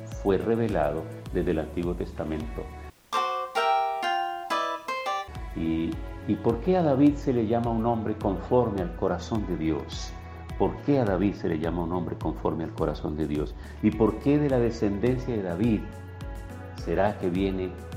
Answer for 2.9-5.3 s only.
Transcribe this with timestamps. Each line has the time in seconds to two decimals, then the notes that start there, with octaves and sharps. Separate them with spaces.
3.13 F#4 A#4 C5 D6
3.55 G4 A#4 E5 G5
4.03 F4 G5
4.50 E4 B4 D5 D#5
4.88 C5
5.06 G4 D5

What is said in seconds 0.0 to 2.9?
fue revelado desde el Antiguo Testamento.